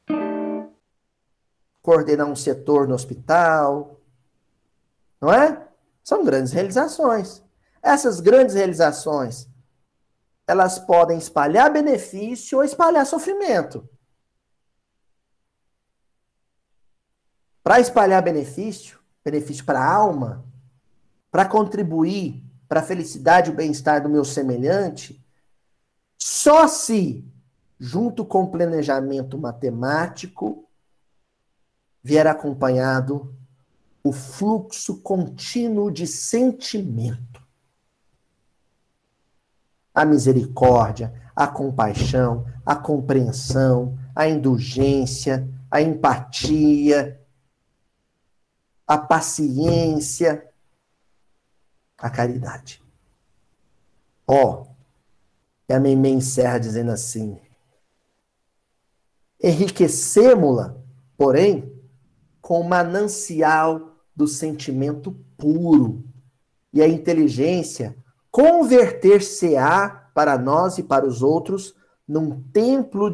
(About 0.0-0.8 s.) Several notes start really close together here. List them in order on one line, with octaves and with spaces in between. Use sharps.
D#4 D4 A3 G4